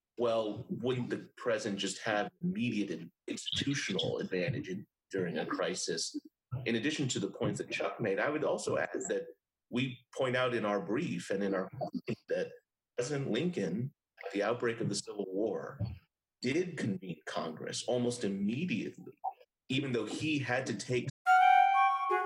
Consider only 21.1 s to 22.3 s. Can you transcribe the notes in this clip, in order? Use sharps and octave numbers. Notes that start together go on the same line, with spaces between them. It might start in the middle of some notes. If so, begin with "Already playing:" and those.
F#5 F6
G5
C#6
F#4 G#4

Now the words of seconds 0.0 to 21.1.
well, wouldn't the president just have immediate institutional advantage in, during a crisis in addition to the points that Chuck made, I would also add that we point out in our brief and in our that President Lincoln, at the outbreak of the Civil War, did convene Congress almost immediately, even though he had to take